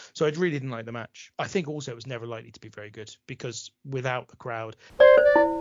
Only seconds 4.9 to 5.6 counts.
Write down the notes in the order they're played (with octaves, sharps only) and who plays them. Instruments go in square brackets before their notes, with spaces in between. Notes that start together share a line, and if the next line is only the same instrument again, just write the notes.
[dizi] C5 [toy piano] D5
[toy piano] C5
[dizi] D5
[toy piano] E4